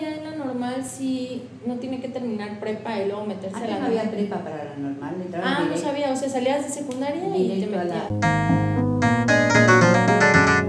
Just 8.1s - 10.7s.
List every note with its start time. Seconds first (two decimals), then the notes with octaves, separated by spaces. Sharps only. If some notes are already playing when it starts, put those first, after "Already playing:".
Already playing: G#2
8.23 G#1 A#3
8.49 G#2
8.76 B3
9.02 A#2 A#3
9.28 G#3 D4 G#4
9.50 A#4
9.55 A#2 G#3 G#4
9.68 F#3 F#4
9.81 F3 F#3 F4
9.94 A#3
10.07 G#3 A#3
10.21 D3 D4
10.34 F#2 D3 D4
10.47 D3 D4